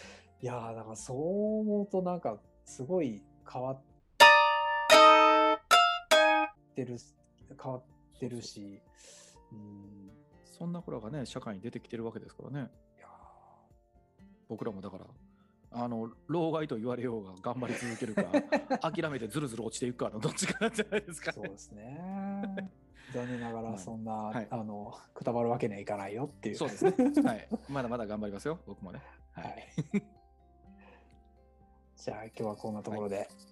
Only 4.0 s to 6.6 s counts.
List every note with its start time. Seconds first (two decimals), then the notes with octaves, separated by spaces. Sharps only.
4.20 D5 A#5 D#6
4.90 D#4 A4 D#5 D#6
5.71 F5 E6
6.11 D#4 G#5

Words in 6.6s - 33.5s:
てる変わってるしうん。そんな頃がね社会に出てきてるわけですからね。僕らもだからあの老害と言われようが頑張り続けるか諦めてずるずる落ちていくかのどっちかなんじゃないですかね。ーそうですね。残念ながはいらそんな、はいあのくたばるわけにはいかないよっていう。そうですね。はい。まだまだ頑張りますよ、僕もね。は。はいい。じゃあ今日はこんなところで、